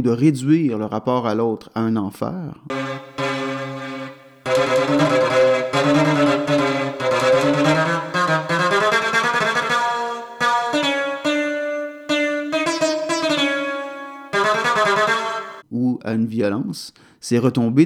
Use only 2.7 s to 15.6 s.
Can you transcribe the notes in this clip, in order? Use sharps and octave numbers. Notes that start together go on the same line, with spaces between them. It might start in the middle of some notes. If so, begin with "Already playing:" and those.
Already playing: C3
C3
B2
C3
B2
C3
C#3
D3
C3
B2
A#2
B2
C3
C#3
D3
D3
C#3
C3
C#3
C3
B2
A#2
B2
C3
C#3
C#3
D3
D#3
E3
F3
D#3
E3
F3
G3
G#3
A3
A3
A3
A#3
A#3
G#3
A3
A#3
A3
A#3
A#3
D4
C#4
D4
D4
D#4
E4
D#4
E4
D#4
D4
C#4
G3
G#3
A3
A#3
G#3
G3
G#3
A3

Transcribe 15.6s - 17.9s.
ou à une violence, c'est retomber